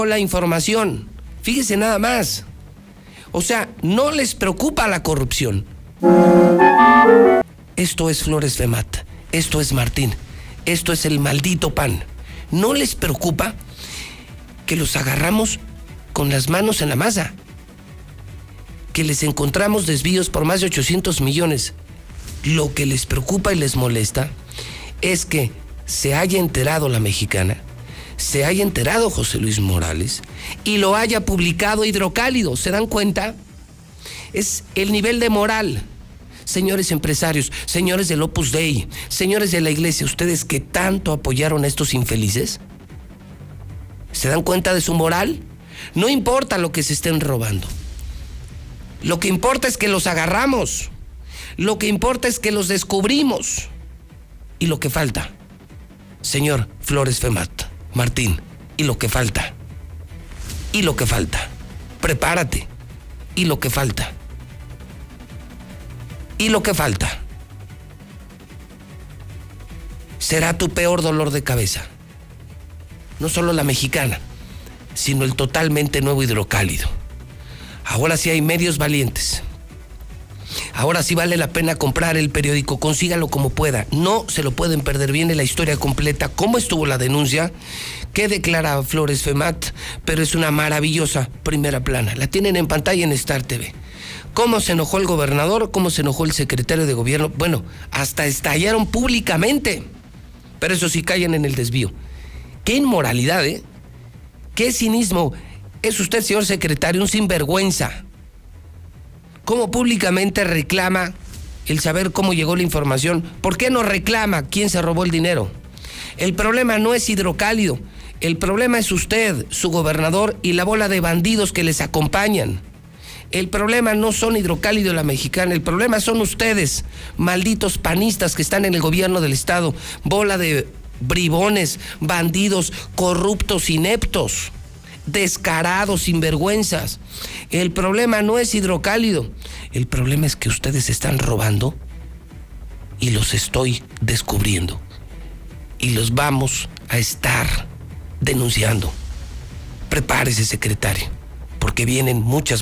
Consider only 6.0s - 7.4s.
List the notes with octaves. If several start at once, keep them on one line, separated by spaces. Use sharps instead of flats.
F3 F#3 A3 A#3 C#4 F4
C#4 F#4 G#5 A5
E2 A#3 B3 A5 C6 D6
G#3 C4 A4 A#4
E2 F#4 E5 F#5